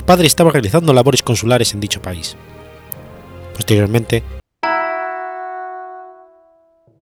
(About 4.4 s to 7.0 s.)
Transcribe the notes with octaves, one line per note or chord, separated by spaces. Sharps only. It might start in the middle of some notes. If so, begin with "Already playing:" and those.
E4 F#4 A#5